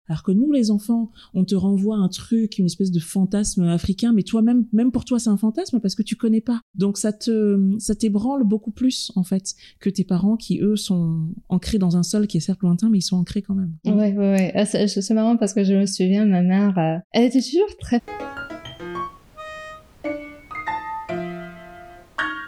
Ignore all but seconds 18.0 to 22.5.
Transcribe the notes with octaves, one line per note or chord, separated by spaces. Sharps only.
G#4
C#4
F6
E4
G7
F3
C#6
D#5
D4 C#7
D#6 C7
A5 A6 A#6
F3 E5 D7
C#6 F6 G6 G#6 A#6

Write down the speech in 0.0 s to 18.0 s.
Alors que nous, les enfants, on te renvoie un truc, une espèce de fantasme africain, mais toi-même, même pour toi, c'est un fantasme parce que tu connais pas. Donc ça te, ça t'ébranle beaucoup plus en fait que tes parents qui eux sont ancrés dans un sol qui est certes lointain, mais ils sont ancrés quand même. Ouais, ouais, ouais. Ah, C'est marrant parce que je me souviens, ma mère, euh, elle était toujours très